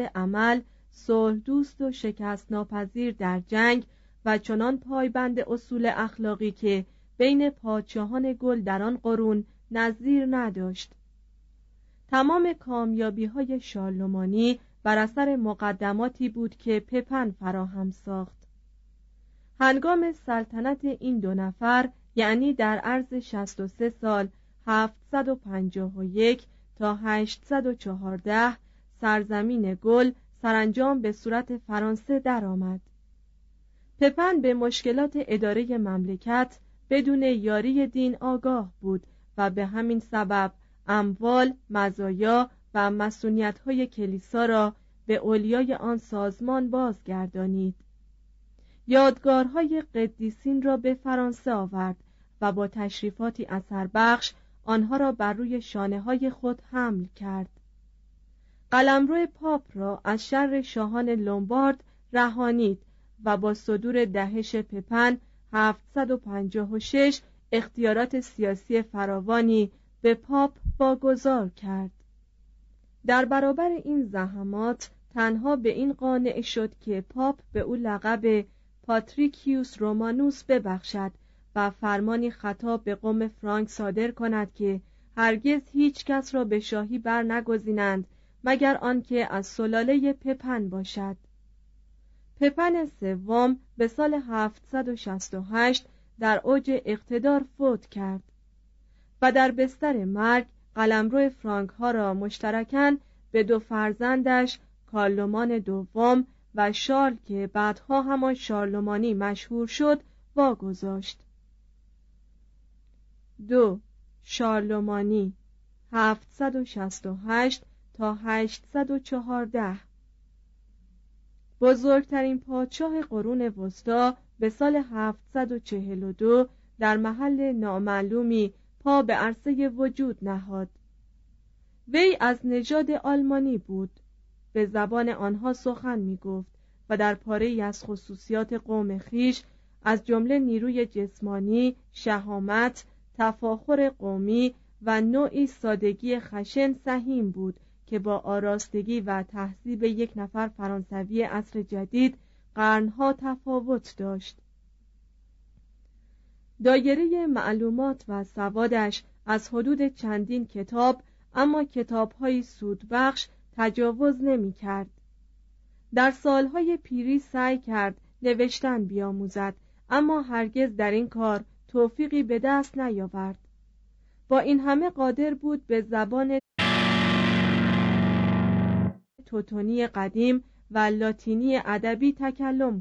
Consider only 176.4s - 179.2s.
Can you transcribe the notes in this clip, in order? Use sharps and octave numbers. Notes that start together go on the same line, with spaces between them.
F#2 A#2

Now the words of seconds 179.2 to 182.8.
توتونی قدیم و لاتینی ادبی تکلم